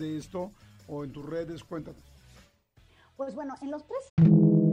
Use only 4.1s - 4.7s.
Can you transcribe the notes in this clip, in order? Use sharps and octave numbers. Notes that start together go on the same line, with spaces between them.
D#3 E3 G#3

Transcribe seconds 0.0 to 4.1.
de esto? ¿O en tus redes? Cuéntanos. Pues bueno, en los tres